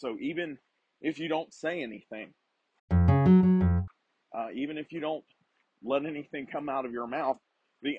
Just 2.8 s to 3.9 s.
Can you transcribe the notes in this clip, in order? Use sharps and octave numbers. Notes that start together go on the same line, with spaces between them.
F2
C#3
F#3
F#3
F2